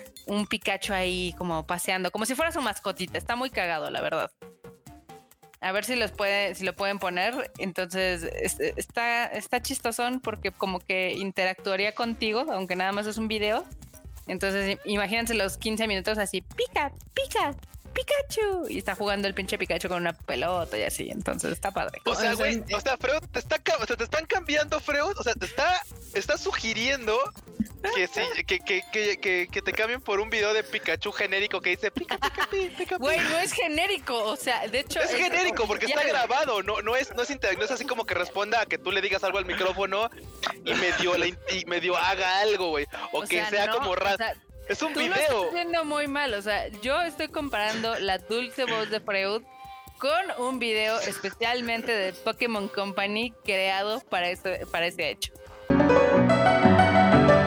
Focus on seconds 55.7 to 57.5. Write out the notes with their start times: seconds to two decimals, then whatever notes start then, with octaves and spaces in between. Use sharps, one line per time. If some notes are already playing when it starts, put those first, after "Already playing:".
Already playing: E2 C#3 F#3 C#4
55.80 D4
55.89 B4
55.96 C#5
56.13 B2 F#3
56.29 E5
56.46 F#5
56.62 G2 F#3 E5
56.79 F#5
56.95 E5
57.12 E2 D3 G3 E5
57.28 D5